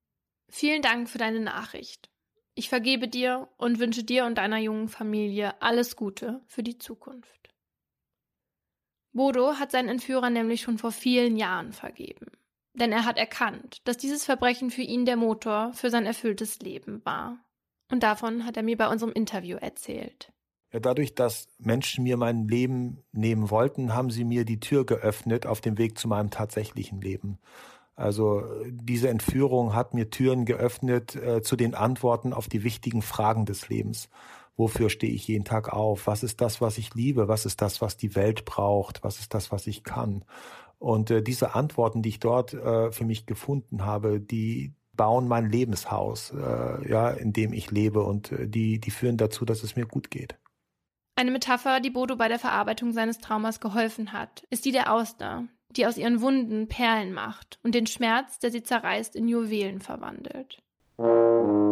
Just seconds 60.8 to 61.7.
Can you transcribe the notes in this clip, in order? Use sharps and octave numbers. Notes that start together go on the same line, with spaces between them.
A#2
G#2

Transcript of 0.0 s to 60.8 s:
Vielen Dank für deine Nachricht. Ich vergebe dir und wünsche dir und deiner jungen Familie alles Gute für die Zukunft. Bodo hat seinen Entführer nämlich schon vor vielen Jahren vergeben. Denn er hat erkannt, dass dieses Verbrechen für ihn der Motor für sein erfülltes Leben war. Und davon hat er mir bei unserem Interview erzählt. Ja, dadurch, dass Menschen mir mein Leben nehmen wollten, haben sie mir die Tür geöffnet auf dem Weg zu meinem tatsächlichen Leben. Also diese Entführung hat mir Türen geöffnet äh, zu den Antworten auf die wichtigen Fragen des Lebens. Wofür stehe ich jeden Tag auf? Was ist das, was ich liebe? Was ist das, was die Welt braucht? Was ist das, was ich kann? Und äh, diese Antworten, die ich dort äh, für mich gefunden habe, die bauen mein Lebenshaus, äh, ja, in dem ich lebe und äh, die, die führen dazu, dass es mir gut geht. Eine Metapher, die Bodo bei der Verarbeitung seines Traumas geholfen hat, ist die der Auster, die aus ihren Wunden Perlen macht und den Schmerz, der sie zerreißt, in Juwelen verwandelt.